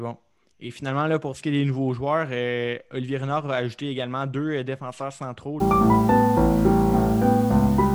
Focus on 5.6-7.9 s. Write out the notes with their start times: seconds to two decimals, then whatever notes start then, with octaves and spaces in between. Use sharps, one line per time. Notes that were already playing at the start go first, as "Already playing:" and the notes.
Already playing: A1 G3
5.71 D6
5.81 A2
5.90 B5
6.09 B3 A5
6.37 A1
6.65 G3
6.94 A2
7.22 B3 G5
7.50 C#2
7.78 G3 B5